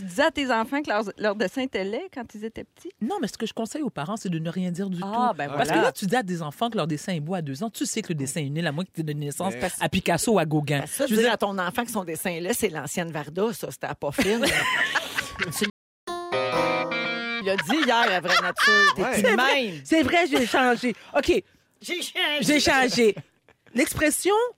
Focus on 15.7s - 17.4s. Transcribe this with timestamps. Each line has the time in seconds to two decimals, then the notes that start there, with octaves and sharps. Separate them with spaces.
16.08 F4
16.32 C3 F#4 D#5
16.52 E3 C4 D#4
16.91 A#3
17.05 A#3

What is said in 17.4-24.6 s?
l'as dit hier, la vraie nature. T'es Ouais. de même. C'est vrai, j'ai changé. OK, J'ai changé. j'ai changé. L'expression